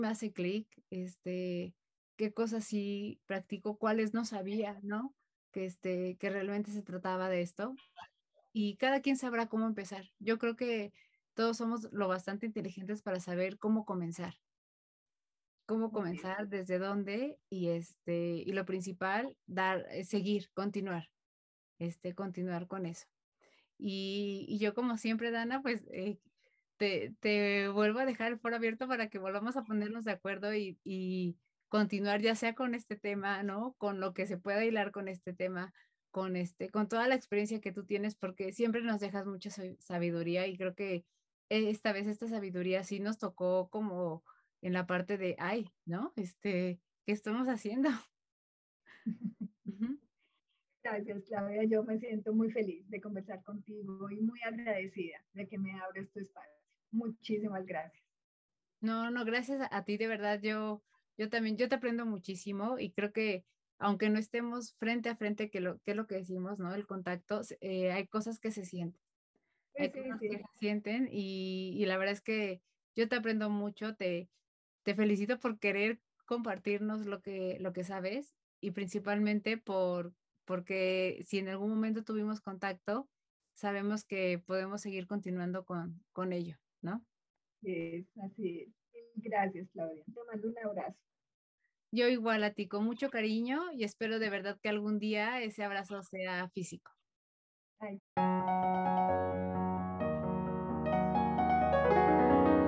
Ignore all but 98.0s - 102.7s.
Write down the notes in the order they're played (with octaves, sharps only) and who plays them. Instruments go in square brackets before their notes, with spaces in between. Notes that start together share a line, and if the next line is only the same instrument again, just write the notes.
[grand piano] F#3 G#5
F#3
F#5
F#3 F#5
F#5
F#3 G#5
F#5
F#2 C#5
F#3
F#3
F#3
D#2 D#5
F#3
F#3
D#2
D#5
F#3 F#5
D#2 G#5
D#2 F#5
F#5
D#2 D#5
C#5
F#3 B4
G#4
F#4
F#3 D#4
B3
F#2 C#4
D#4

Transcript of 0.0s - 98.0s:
me hace clic, este, qué cosas sí practico, cuáles no sabía, ¿no? Que, este, que realmente se trataba de esto. Y cada quien sabrá cómo empezar. Yo creo que todos somos lo bastante inteligentes para saber cómo comenzar. Cómo comenzar, desde dónde y este y lo principal dar eh, seguir, continuar. Este continuar con eso. Y, yo como siempre, Dana, pues eh, te, te, vuelvo a dejar el foro abierto para que volvamos a ponernos de acuerdo y, y, continuar ya sea con este tema, ¿no? Con lo que se pueda hilar con este tema, con, este, con toda la experiencia que tú tienes, porque siempre nos dejas mucha sabiduría y creo que esta vez esta sabiduría sí nos tocó como en la parte de, ay, ¿no? Este, ¿qué estamos haciendo? Gracias, Claudia. Yo me siento muy feliz de conversar contigo y muy agradecida de que me abres tu espacio. Muchísimas gracias. No, no, gracias a, ti, de verdad. Yo, yo también, yo te aprendo muchísimo y creo que aunque no estemos frente a frente, que, lo, que es lo que decimos, ¿no? El contacto, eh, hay cosas que se sienten. hay cosas que se sienten y, y, la verdad es que yo te aprendo mucho, te, te felicito por querer compartirnos lo que, lo que sabes y principalmente por porque si en algún momento tuvimos contacto, sabemos que podemos seguir continuando con, con ello, ¿no? Sí, así Gracias, Claudia. Te mando un abrazo. Yo igual a ti, con mucho cariño y espero de verdad que algún día ese abrazo sea físico. Ay,